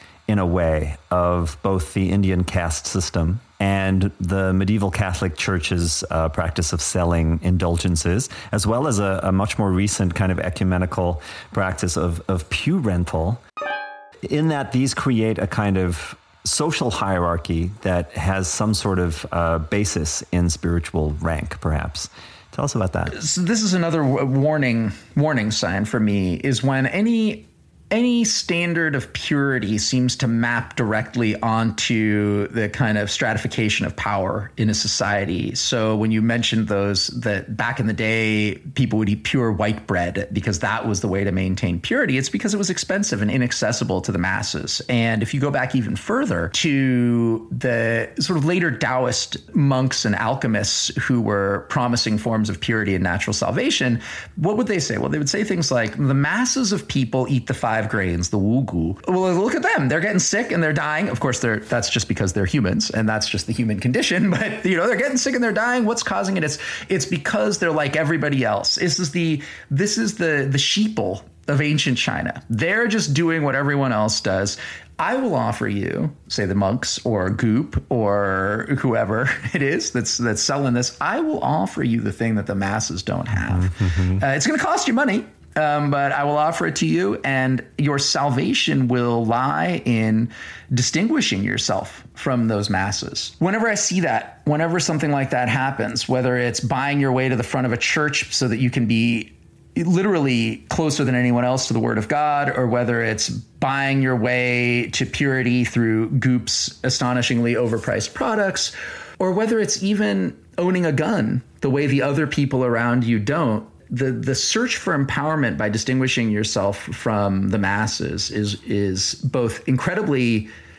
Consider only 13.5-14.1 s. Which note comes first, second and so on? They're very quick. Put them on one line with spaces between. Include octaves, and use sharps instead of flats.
D#6 D5 G5 G#5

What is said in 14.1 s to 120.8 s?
In that these create a kind of social hierarchy that has some sort of uh, basis in spiritual rank, perhaps. Tell us about that. So this is another warning warning sign for me is when any any standard of purity seems to map directly onto the kind of stratification of power in a society. So when you mentioned those that back in the day people would eat pure white bread because that was the way to maintain purity, it's because it was expensive and inaccessible to the masses. And if you go back even further to the sort of later Taoist monks and alchemists who were promising forms of purity and natural salvation, what would they say? Well, they would say things like the masses of people eat the five grains, the wugu. Well, look at them. They're getting sick and they're dying. Of course, they're that's just because they're humans and that's just the human condition. But you know, they're getting sick and they're dying. What's causing it? It's it's because they're like everybody else. This is the this is the the sheeple of ancient China. They're just doing what everyone else does. I will offer you, say the monks or Goop or whoever it is that's that's selling this. I will offer you the thing that the masses don't have. Mm-hmm. Uh, it's going to cost you money. Um, but I will offer it to you, and your salvation will lie in distinguishing yourself from those masses. Whenever I see that, whenever something like that happens, whether it's buying your way to the front of a church so that you can be literally closer than anyone else to the word of God, or whether it's buying your way to purity through Goop's astonishingly overpriced products, or whether it's even owning a gun the way the other people around you don't the the search for empowerment by distinguishing yourself from the masses is is both incredibly